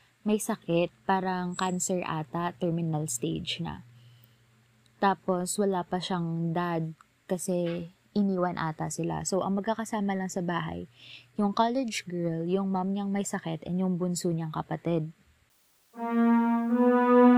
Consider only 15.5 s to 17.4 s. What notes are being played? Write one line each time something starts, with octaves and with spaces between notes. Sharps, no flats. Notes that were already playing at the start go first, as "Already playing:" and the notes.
A#3
B3